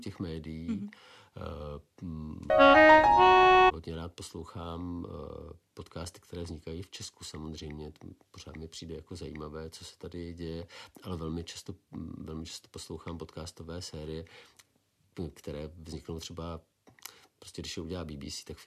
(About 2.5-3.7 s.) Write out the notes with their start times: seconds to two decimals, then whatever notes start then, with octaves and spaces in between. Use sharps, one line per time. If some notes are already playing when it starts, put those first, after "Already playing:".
Already playing: C#5 D#5 F#5
2.59 C#4
2.74 D#4 G#5
2.89 A#5
3.04 G#5
3.18 F#4